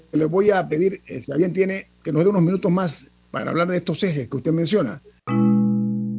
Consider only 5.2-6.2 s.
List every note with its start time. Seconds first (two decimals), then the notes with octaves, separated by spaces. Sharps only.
5.27 B2 G#3 C#4 E4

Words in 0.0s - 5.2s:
Le voy a pedir, eh, si alguien tiene, que nos dé unos minutos más para hablar de estos ejes que usted menciona.